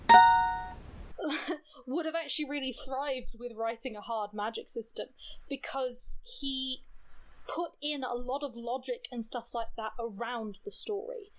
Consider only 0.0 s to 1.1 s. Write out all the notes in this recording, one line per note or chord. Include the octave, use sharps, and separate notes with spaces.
F#5 A#5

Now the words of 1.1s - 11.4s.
would have actually really thrived with writing a hard magic system because he put in a lot of logic and stuff like that around the story.